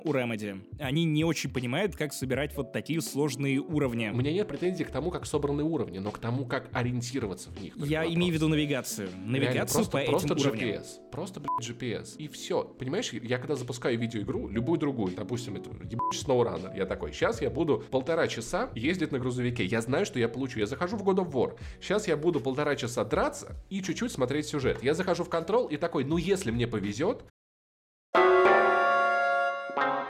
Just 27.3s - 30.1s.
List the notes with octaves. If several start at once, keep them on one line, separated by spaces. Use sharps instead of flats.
F3 F#4 C#5 E5 F5
D2 G3 G4 D5
C#3 C4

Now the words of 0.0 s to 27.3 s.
у Remedy. Они не очень понимают, как собирать вот такие сложные уровни. У меня нет претензий к тому, как собраны уровни, но к тому, как ориентироваться в них. Я вопрос. имею в виду навигацию. Реально, Навигацию просто, по просто этим уровням. GPS. Просто, блядь, GPS. И все. Понимаешь, я когда запускаю видеоигру, любую другую, допустим, это ебучий SnowRunner, я такой, сейчас я буду полтора часа ездить на грузовике. Я знаю, что я получу. Я захожу в God of War. Сейчас я буду полтора часа драться и чуть-чуть смотреть сюжет. Я захожу в Control и такой, ну если мне повезет,